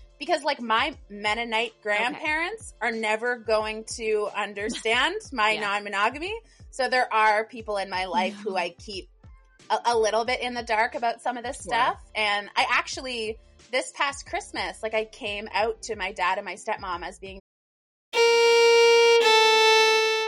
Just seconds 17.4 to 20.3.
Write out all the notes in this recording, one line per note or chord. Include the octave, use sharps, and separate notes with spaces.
A#4
A4